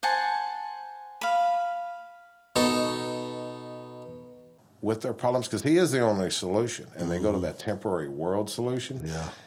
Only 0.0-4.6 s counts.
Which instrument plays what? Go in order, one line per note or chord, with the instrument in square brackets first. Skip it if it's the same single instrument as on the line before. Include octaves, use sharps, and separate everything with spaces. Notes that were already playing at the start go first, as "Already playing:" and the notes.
[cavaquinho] C5 F#5 G#5 A5
F5 B5
[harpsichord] B2 D#4 A4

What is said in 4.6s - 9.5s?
with their problems because He is the only solution, and they go to mm-hmm. that temporary world solution Yeah.